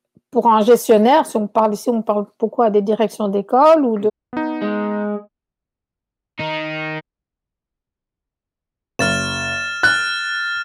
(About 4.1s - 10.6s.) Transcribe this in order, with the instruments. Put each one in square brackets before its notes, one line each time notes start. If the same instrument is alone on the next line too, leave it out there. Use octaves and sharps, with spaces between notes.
[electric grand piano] B3 D#4
[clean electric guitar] G#3
[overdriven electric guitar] D#3 D#4
[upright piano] F#1 [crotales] F6 A6 E7
[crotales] F6 A6 [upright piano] F#6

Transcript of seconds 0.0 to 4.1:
pour un gestionnaire, si on parle ici, on parle pourquoi des directions d'école ou de,